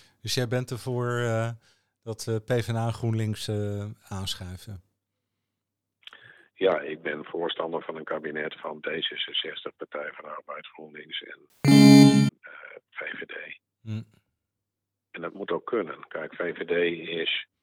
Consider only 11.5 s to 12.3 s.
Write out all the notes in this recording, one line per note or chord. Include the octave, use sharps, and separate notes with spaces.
C#3 G#3 C#4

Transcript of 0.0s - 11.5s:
Dus jij bent ervoor uh, dat uh, PvdA GroenLinks aanschuiven? Ja, ik ben voorstander van een kabinet van D66, Partij van de Arbeid, GroenLinks en